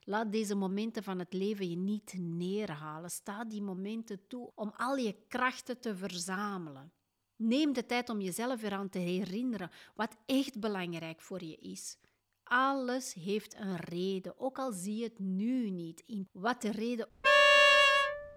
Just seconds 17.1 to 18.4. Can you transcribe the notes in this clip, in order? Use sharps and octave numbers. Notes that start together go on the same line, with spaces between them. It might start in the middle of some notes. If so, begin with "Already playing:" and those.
C#5 D5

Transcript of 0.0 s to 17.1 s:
Laat deze momenten van het leven je niet neerhalen. Sta die momenten toe om al je krachten te verzamelen. Neem de tijd om jezelf eraan te herinneren wat echt belangrijk voor je is. Alles heeft een reden, ook al zie je het nu niet, in wat de reden